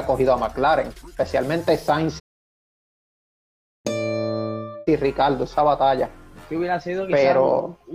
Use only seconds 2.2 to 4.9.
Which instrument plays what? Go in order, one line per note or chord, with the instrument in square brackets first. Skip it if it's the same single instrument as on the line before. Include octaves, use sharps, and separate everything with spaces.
[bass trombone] A2 [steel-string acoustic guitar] D5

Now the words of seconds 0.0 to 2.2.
cogido a McLaren, especialmente Sainz